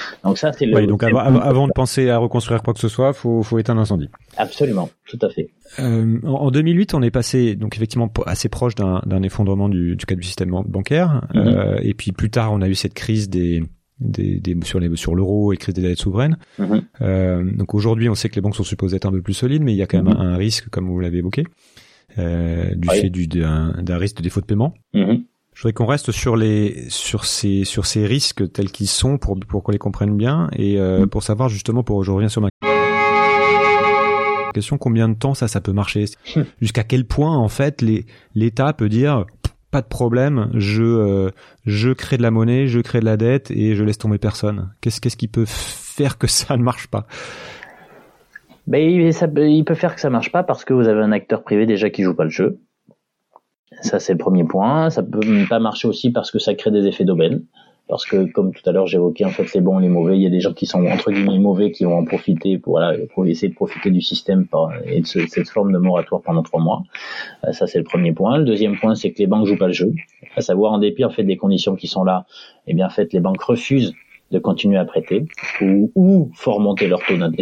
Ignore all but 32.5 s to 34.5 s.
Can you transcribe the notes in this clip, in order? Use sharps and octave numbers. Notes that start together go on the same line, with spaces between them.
G#4 C#5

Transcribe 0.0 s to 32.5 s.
Donc ça c'est le. Oui, donc avant, avant, de penser à reconstruire quoi que ce soit, faut faut éteindre l'incendie. Absolument, tout à fait. Euh, en 2008, on est passé donc effectivement assez proche d'un effondrement du, du cadre du système bancaire, mm-hmm. euh, et puis plus tard, on a eu cette crise des des, des, sur les sur l'euro et crise des dettes souveraines. Mm-hmm. Euh, donc aujourd'hui, on sait que les banques sont supposées être un peu plus solides, mais il y a quand même mm-hmm. un, risque, comme vous l'avez évoqué, euh, du fait du d'un risque de défaut de paiement. Je voudrais qu'on reste sur les sur ces sur ces risques tels qu'ils sont pour pour qu'on les comprenne bien et euh, pour savoir justement pour je reviens sur ma